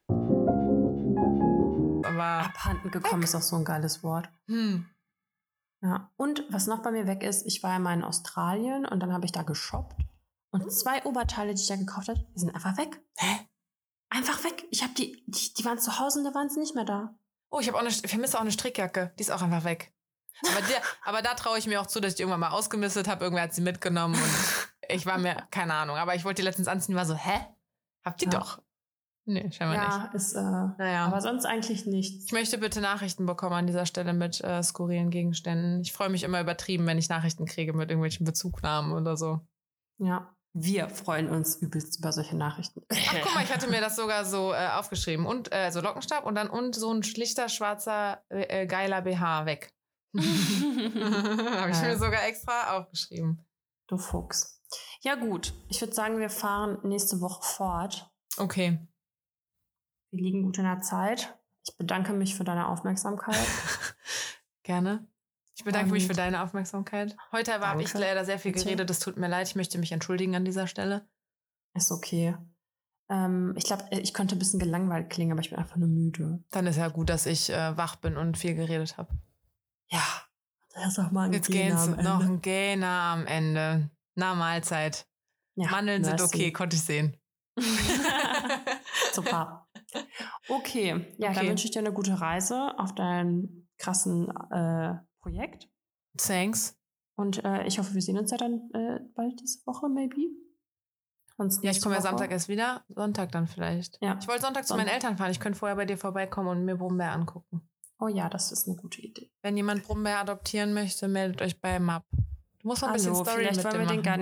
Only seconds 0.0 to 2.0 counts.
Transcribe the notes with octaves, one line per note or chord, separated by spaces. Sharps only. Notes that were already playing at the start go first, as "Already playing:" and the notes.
A#1
A#2 G3 C4
C#2 F5
C#3 G#3 C4
C#2
C3 G3
G#5
C#2 G5
C#3 F3 A#3 G#5
D#2
D#3 A#3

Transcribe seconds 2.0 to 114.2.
Aber, Abhanden gekommen ist auch so ein geiles Wort. hm. Ja. Und was noch bei mir weg ist, ich war ja mal in Australien und dann habe ich da geshoppt. Und zwei Oberteile, die ich da gekauft habe, die sind einfach weg. Hä? Einfach weg. Ich habe die, die, die waren zu Hause und da waren sie nicht mehr da. Oh, ich habe auch eine, ich vermisse auch eine Strickjacke. Die ist auch einfach weg. Aber, der, aber da traue ich mir auch zu, dass ich die irgendwann mal ausgemistet habe. Irgendwer hat sie mitgenommen und ich war mir, keine Ahnung. Aber ich wollte die letztens anziehen, war so, hä? Habt ihr Ja. doch? Nee, scheinbar nicht. Ja, ist, äh, Naja. aber sonst eigentlich nichts. Ich möchte bitte Nachrichten bekommen an dieser Stelle mit äh, skurrilen Gegenständen. Ich freue mich immer übertrieben, wenn ich Nachrichten kriege mit irgendwelchen Bezugnahmen oder so. Ja. Wir freuen uns übelst über solche Nachrichten. Ach, guck mal, ich hatte mir das sogar so äh, aufgeschrieben. Und äh, so Lockenstab und dann und so ein schlichter, schwarzer, äh, geiler BH weg. Habe ich mir sogar extra aufgeschrieben. Du Fuchs. Ja, gut. Ich würde sagen, wir fahren nächste Woche fort. Okay. Wir liegen gut in der Zeit. Ich bedanke mich für deine Aufmerksamkeit. Gerne. Ich bedanke Und- mich für deine Aufmerksamkeit. Heute habe ich leider sehr viel geredet. Es tut mir leid. Ich möchte mich entschuldigen an dieser Stelle. Ist okay. Ähm, ich glaube, ich könnte ein bisschen gelangweilt klingen, aber ich bin einfach nur müde. Dann ist ja gut, dass ich äh, wach bin und viel geredet habe. Ja. Das ist auch mal ein Jetzt geht's am noch Ende. ein Gena am Ende. Na, Mahlzeit. Ja, Mandeln sind okay, konnte ich sehen. Super. Okay, ja, dann Okay. wünsche ich dir eine gute Reise auf dein krassen äh, Projekt. Thanks. Und äh, ich hoffe, wir sehen uns ja dann äh, bald diese Woche, maybe. Sonst Ja, ich komme ja. Samstag erst wieder. Sonntag dann vielleicht. Ja. Ich wollte Sonntag zu Sonntag. meinen Eltern fahren. Ich könnte vorher bei dir vorbeikommen und mir Brummbär angucken. Oh ja, das ist eine gute Idee. Wenn jemand Brummbär adoptieren möchte, meldet euch bei MAP. Du musst noch ein bisschen Hallo, Story vielleicht mit wollen wir dem den gar machen.